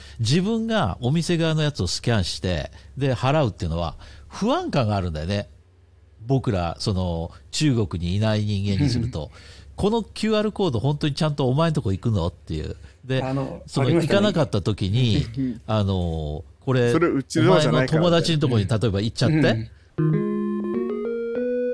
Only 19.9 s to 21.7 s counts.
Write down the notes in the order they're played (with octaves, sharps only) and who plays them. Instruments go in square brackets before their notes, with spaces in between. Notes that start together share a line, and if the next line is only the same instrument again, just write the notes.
[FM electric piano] D#3 [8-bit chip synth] F4
[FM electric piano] G#3 [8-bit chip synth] F4
[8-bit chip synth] F4
[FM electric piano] A#3 [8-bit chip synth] F#4
[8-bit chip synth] G#4
A#4
[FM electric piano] B3 [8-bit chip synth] B4